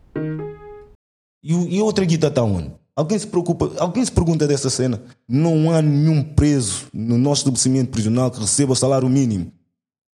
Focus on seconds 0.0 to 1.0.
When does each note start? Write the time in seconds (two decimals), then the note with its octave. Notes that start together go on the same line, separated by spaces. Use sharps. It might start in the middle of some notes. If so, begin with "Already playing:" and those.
0.16 D#3
0.39 G#4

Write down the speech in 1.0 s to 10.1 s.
E, e outra guita está onde? Alguém se preocupa, alguém se pergunta dessa cena? Não há nenhum preso no nosso estabelecimento prisional que receba o salário mínimo.